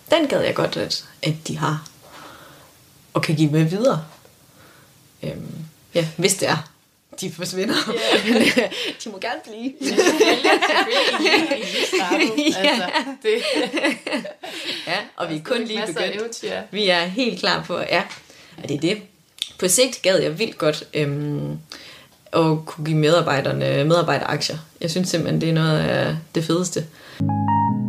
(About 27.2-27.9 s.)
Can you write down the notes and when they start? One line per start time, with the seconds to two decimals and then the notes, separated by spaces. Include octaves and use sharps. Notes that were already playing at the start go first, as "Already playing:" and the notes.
Already playing: G#2 D#3 G#3 C#4
27.29 G#5
27.48 A#5
27.67 B2 G#3 B3